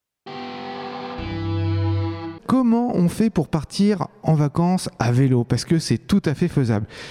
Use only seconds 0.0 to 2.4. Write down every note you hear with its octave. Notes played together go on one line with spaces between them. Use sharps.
B3 G4
G2 E3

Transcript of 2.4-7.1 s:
Comment on fait pour partir en vacances à vélo? Parce que c'est tout à fait faisable.